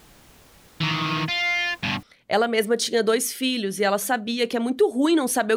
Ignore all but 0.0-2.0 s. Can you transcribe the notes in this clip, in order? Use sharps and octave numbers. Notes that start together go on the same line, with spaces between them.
D#3 E3
F4
G2 B2